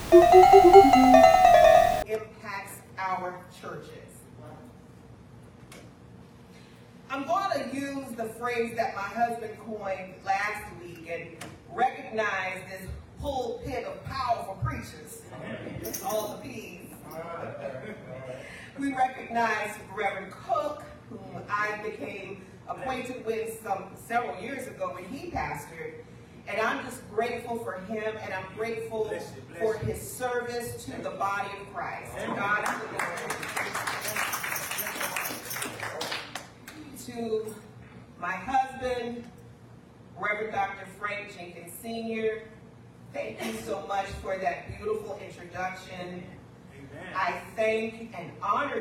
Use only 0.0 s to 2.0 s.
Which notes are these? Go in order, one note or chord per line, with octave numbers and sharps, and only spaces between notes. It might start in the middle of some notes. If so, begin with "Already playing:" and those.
F4 E5
F5
F#4 F#5
G5
G4 F#5
F4
G4 G5
C#4
C4 F#5
F#5
E5
F#5
F#5
F5
D#5
E5
F5